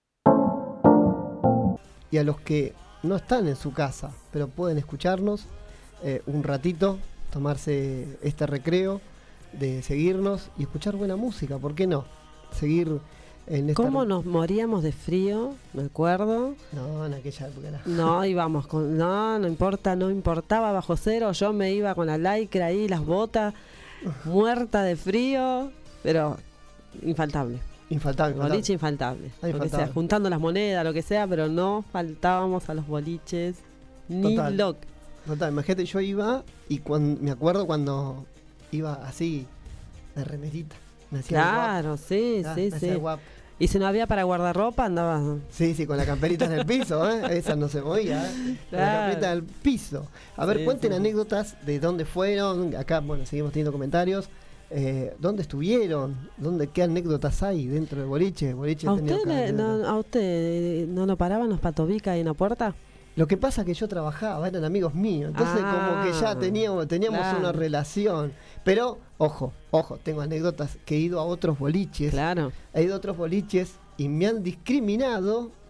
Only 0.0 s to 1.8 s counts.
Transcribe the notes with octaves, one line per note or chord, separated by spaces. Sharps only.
A3 C#4 E4 A4 C5
F3 A3 D4 F#4 A#4
A#2 F3 A3 C4 F4